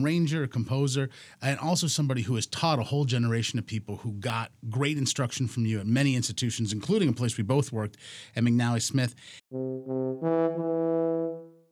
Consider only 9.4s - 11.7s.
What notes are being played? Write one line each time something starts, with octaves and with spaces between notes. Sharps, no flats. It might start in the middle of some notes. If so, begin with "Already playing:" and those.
C3
C3
E3
E3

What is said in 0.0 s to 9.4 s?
arranger, a composer, and also somebody who has taught a whole generation of people who got great instruction from you at many institutions, including a place we both worked at McNally Smith,